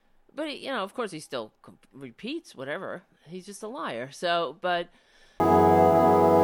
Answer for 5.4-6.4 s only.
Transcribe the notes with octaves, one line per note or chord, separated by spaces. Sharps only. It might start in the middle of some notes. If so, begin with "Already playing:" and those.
Already playing: F#2 E3 B3 E4 G#4
F#2 E3 B3 E4 G#4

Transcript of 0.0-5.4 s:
But, you know, of course, he still repeats whatever. He's just a liar. So, but